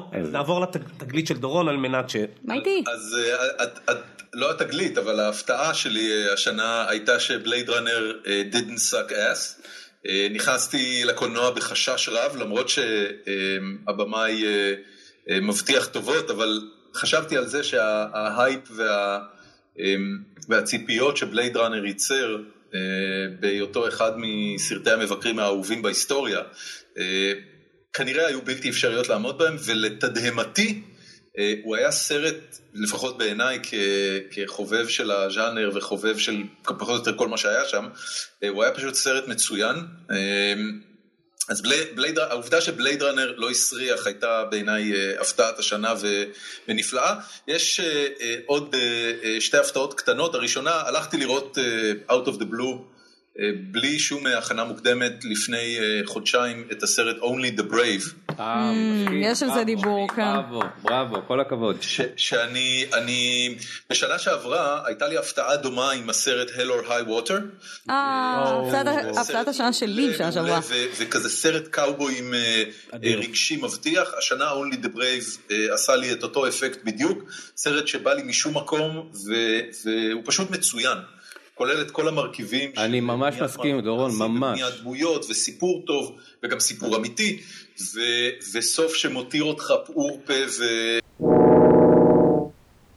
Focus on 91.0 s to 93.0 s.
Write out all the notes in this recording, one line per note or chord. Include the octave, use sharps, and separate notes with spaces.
F2 B2 D3 D#3